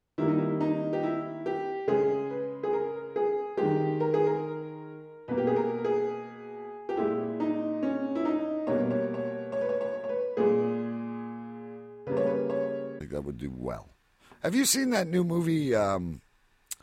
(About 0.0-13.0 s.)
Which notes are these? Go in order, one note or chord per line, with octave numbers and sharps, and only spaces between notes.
D#3 G3 A#3 E4
D#4
E4
D#4
G4
E4
G4
C#3 G#3 G#4
B4
G#4
A#4
G#4
G#3 G4
D#3
A#4
G#4
A#4
B2 A#3 B4
G4
G#4
A#4
G#4
G4
A#2 G#3 E4
D#4
C#4
E4
D#4
B2 G3 A#3 C#5
C#5
C#5
C#5
B4
C#5
C#5
C#5
B4
A#2 G#3 G#4
C#3 G3 A#3 B4
C#5
B4
C#5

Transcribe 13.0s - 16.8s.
think that would do well. Have you seen that new movie, um,